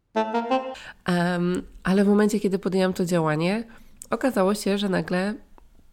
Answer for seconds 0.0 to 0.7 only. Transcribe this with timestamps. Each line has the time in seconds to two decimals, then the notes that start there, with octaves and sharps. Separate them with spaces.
0.16 A3
0.34 A#3
0.51 C4